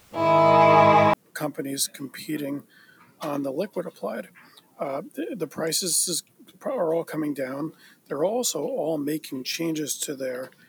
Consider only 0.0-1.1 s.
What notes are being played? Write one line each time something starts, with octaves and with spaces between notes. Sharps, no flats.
G#2 D#3 G#3 E4